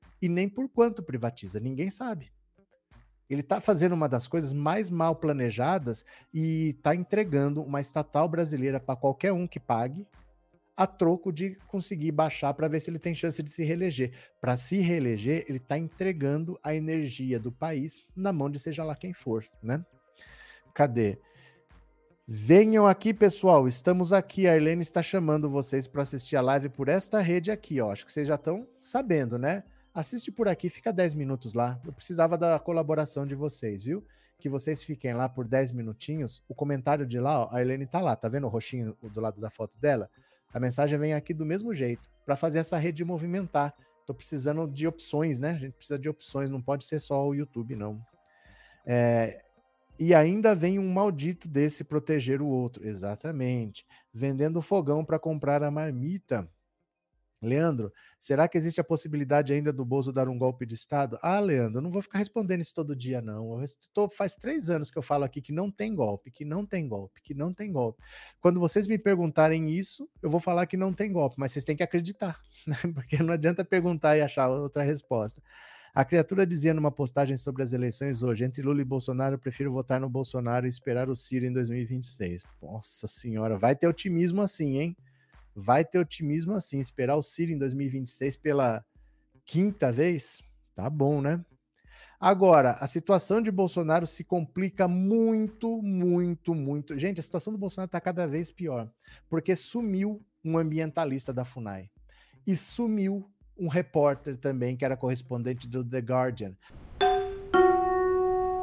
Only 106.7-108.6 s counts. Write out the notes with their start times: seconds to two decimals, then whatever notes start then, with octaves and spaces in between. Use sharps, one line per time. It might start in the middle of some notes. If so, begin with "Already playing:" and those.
107.01 G4 F#5
107.54 F4 F#4